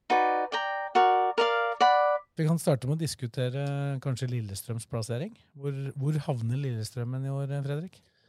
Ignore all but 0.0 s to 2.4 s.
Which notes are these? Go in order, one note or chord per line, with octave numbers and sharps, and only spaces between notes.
D#4 F#4 B4 D5
D5 G5 A#5
F#4 A#4 D5
A#4 D5 F5
D5 F#5 B5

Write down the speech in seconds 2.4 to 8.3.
Vi kan starte med å diskutere kanskje Lillestrøms plassering. Hvor, hvor havner Lillestrømmen i år, Fredrik?